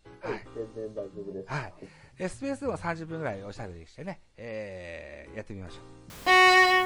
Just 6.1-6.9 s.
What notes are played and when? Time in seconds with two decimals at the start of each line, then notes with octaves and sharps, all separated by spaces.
6.26 F#4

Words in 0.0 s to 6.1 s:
はい。全然大丈夫です。はい。えースペースは30分ぐらいおしゃべりしてね、えー、やってみましょう。